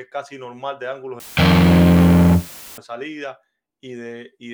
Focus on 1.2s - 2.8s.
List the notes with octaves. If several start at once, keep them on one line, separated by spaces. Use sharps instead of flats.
F2 D#3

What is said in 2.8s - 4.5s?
de salida y de, y